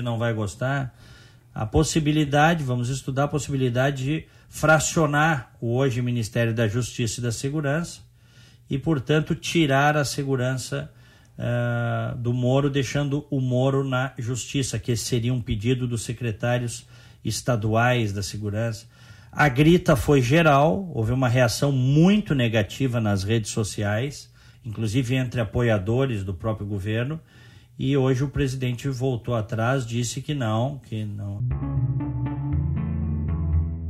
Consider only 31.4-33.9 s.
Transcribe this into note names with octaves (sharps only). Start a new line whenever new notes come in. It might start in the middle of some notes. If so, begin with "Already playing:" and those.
Already playing: B2
C#2
C#4
B2
C#3 D4
C#3 D4
E2
E2 A3
D3
E2
E2